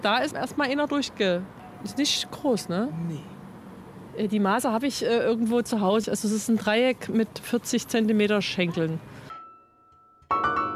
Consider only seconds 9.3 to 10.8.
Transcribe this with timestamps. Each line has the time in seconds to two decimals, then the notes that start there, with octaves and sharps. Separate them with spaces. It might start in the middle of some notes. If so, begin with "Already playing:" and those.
Already playing: E6
10.31 C#6 E6
10.44 D6 F#6
10.56 C#6 E6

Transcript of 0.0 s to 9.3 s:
Da ist erstmal einer durchge. Ist nicht groß, ne? Nee. Die Maße habe ich äh, irgendwo zu Hause. Also es ist ein Dreieck mit 40 Zentimeter Schenkeln.